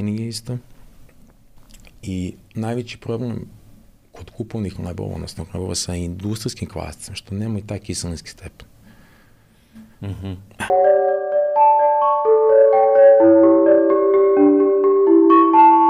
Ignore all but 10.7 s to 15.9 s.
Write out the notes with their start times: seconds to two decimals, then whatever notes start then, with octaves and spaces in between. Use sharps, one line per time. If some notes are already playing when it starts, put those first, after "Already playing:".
Already playing: G4 C#5 F#5
10.84 D5
11.09 D5
11.32 D5
11.56 A5
11.79 D5
12.02 C#6
12.25 A4
12.49 C#5
12.73 G5
12.95 C#5
13.20 E4
13.43 G4
13.66 D5
13.90 G4
14.14 G4
14.37 D4
14.60 G4
14.84 G4
15.07 E4
15.30 C#6
15.53 A5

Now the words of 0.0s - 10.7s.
nije isto i najveći problem kod kupovnih hlebova, odnosno hlebova sa industrijskim kvascem, što nema i taj kiselinski stepen. Mm -hmm.